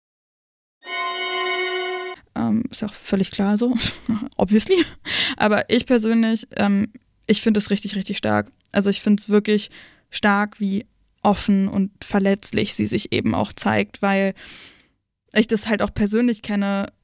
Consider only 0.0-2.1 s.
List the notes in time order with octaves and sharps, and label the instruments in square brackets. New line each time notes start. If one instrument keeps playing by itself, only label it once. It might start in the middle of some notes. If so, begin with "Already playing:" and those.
[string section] F#4 F5 C6 F#6 A#6 C#7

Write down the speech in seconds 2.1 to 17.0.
ähm, ist auch völlig klar so, obviously. Aber ich persönlich, ähm, ich finde es richtig, richtig stark. Also ich finde es wirklich stark, wie offen und verletzlich sie sich eben auch zeigt, weil ich das halt auch persönlich kenne,